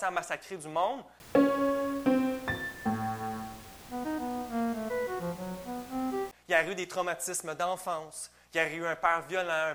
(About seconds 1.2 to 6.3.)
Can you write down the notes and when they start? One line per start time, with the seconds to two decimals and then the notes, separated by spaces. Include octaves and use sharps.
1.35 C#4
2.06 C4
2.48 A6
2.86 A2
3.91 B3
4.05 D#4
4.20 B3
4.48 A#3
4.74 A3
4.90 B4
5.08 F#4
5.21 F3
5.37 F#3
5.65 B3
5.89 C4
6.12 G4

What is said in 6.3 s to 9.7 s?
il y a eu des traumatismes d'enfance, il y aurait eu un père violent, un